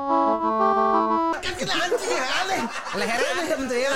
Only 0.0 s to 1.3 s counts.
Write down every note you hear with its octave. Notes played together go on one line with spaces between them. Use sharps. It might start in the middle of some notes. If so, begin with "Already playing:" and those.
Already playing: C#4
E4
A3
A3
G4
A3
E4
E4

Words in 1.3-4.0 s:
Kan kena anjing ya aneh. Lehernya adem tuh ya.